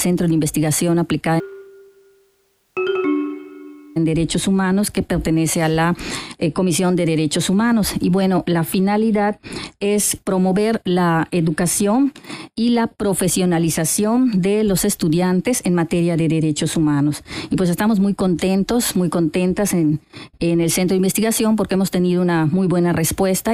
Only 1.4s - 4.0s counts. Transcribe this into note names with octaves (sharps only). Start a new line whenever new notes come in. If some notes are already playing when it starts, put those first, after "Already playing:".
Already playing: G4
F#4
G4
F#4
D4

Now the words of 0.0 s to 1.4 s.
Centro de Investigación aplicada